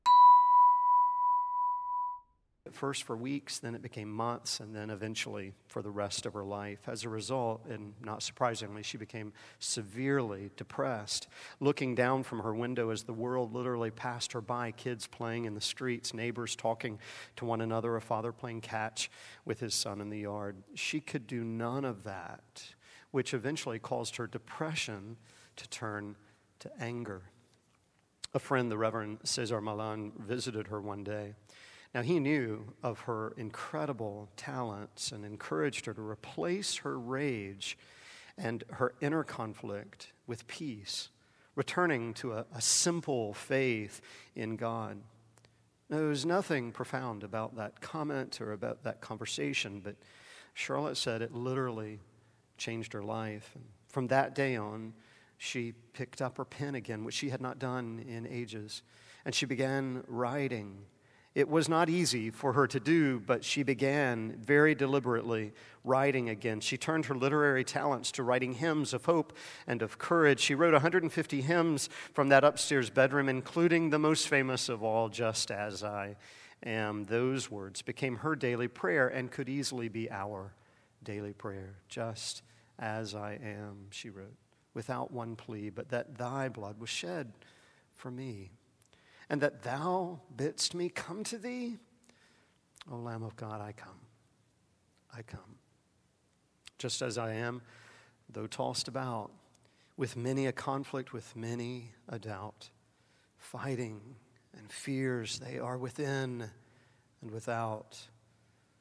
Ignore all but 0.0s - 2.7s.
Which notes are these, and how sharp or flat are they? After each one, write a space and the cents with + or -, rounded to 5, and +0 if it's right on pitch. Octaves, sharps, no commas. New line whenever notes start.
B5 +0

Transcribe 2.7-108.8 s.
at first for weeks, then it became months, and then eventually for the rest of her life. As a result, and not surprisingly, she became severely depressed, looking down from her window as the world literally passed her by kids playing in the streets, neighbors talking to one another, a father playing catch with his son in the yard. She could do none of that, which eventually caused her depression to turn to anger. A friend, the Reverend Cesar Malan, visited her one day. Now, he knew of her incredible talents and encouraged her to replace her rage and her inner conflict with peace, returning to a, a simple faith in God. Now, there was nothing profound about that comment or about that conversation, but Charlotte said it literally changed her life. And from that day on, she picked up her pen again, which she had not done in ages, and she began writing It was not easy for her to do, but she began very deliberately writing again. She turned her literary talents to writing hymns of hope and of courage. She wrote 150 hymns from that upstairs bedroom, including the most famous of all, Just As I Am. Those words became her daily prayer and could easily be our daily prayer. Just as I am, she wrote, without one plea, but that thy blood was shed for me and that thou bidst me come to thee? O Lamb of God, I come. I come. Just as I am, though tossed about, with many a conflict, with many a doubt, fighting and fears, they are within and without.